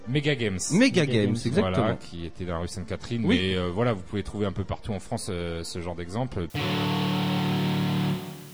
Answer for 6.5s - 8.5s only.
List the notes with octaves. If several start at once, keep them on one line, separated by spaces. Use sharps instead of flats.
D3 F#3